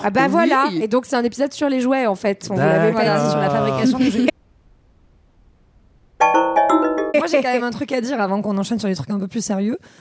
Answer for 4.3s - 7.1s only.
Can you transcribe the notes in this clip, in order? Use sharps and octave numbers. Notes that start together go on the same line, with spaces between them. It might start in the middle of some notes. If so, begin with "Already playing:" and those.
B4 D5 D#5 G5 A5 C#6
E4 A#4 C5 A#5 C#6
C#5 D#5 E5 G#5
D#4 E4 F#4 C#5 D#6 E6
B4 D#5
G4 A4 D#5